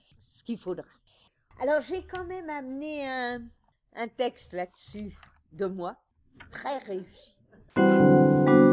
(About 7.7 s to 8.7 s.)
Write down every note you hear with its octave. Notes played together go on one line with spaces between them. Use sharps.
E3 G3 C4 F#4 C5 F#5
D3 F#3
G3 B3 D4 F#4 C5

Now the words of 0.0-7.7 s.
ce qu'il faudra. Alors, j'ai quand même amené un, un texte là-dessus de moi, très réussi.